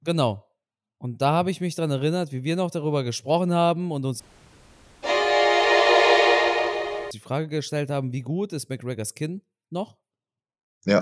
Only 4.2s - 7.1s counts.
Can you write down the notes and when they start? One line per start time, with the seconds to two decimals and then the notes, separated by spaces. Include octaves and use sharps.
5.04 F4 F#4 G#4 A#4 D5 D#5